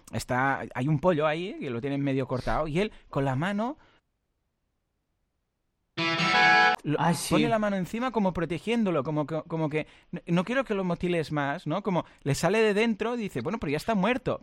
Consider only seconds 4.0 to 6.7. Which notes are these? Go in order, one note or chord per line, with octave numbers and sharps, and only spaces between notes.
E3 E4
G3 F#4 E6
A3 B4 F#5 G#5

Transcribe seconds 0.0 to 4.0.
está, hay un pollo ahí, que lo tienen medio cortado, y él con la mano